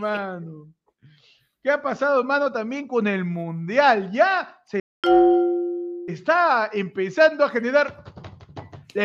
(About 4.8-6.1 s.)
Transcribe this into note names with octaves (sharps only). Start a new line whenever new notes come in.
F4 C5 F#5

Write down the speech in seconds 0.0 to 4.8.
mano. ¿Qué ha pasado, mano, también con el Mundial? Ya se